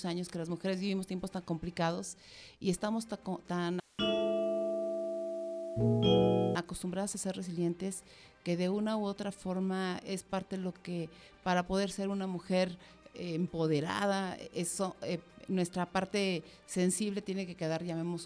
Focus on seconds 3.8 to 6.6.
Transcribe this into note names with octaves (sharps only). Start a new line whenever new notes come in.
G#3 D4 E4 F4 A4 E5
A#2 A#3 G#4
F#3 E4 G#4 B4 D#5 F#5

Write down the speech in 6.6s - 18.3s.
acostumbradas a ser resilientes que de una u otra forma es parte de lo que para poder ser una mujer eh, empoderada, eso, eh, nuestra parte sensible tiene que quedar, llamemos,